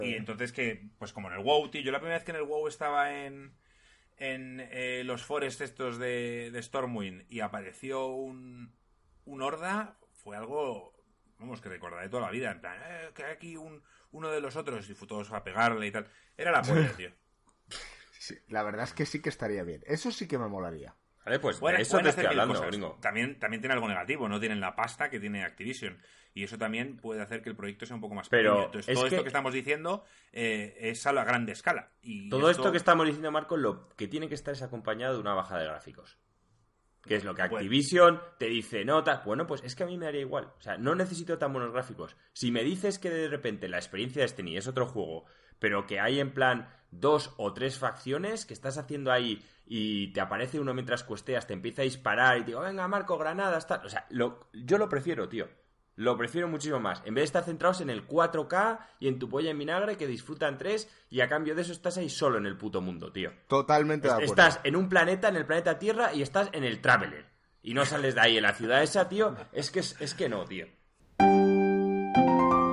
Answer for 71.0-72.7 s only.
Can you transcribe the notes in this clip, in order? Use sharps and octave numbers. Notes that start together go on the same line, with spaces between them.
G3 D4 G4 G5
F3 C4 F4 G5
A#5
C6
D6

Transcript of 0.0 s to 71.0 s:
Y entonces que, pues como en el WoW, tío. Yo la primera vez que en el WoW estaba en, en eh, los forests estos de, de Stormwind y apareció un, un horda, fue algo, vamos, que recordaré toda la vida. En plan, eh, que hay aquí un, uno de los otros y fue todos a pegarle y tal. Era la polla, tío. Sí, la verdad es que sí que estaría bien. Eso sí que me molaría. Vale, pues Pueden- de eso te estoy hablando, gringo. También, también tiene algo negativo, no tienen la pasta que tiene Activision. Y eso también puede hacer que el proyecto sea un poco más Pero pequeño. Entonces, es todo esto que- que estamos diciendo eh, es a la grande escala. Y Todo esto que estamos diciendo, Marco, lo que tiene que estar es acompañado de una baja de gráficos. Que es lo que Bueno. Activision te dice, no, tal. Bueno, pues es que a mí me haría igual. O sea, no necesito tan buenos gráficos. Si me dices que de repente la experiencia de Destiny es otro juego, pero que hay en plan dos o tres facciones que estás haciendo ahí y te aparece uno mientras cuesteas, te empieza a disparar y te digo, venga, Marco, granadas, tal. O sea, lo- yo lo prefiero, tío. Lo prefiero muchísimo más. En vez de estar centrados en el 4K y en tu polla en vinagre que disfrutan tres y a cambio de eso estás ahí solo en el puto mundo, tío. Totalmente de acuerdo. Estás en un planeta, en el planeta Tierra, y estás en el Traveler. Y no sales de ahí en la ciudad esa, tío. Es que, es, es que no, tío.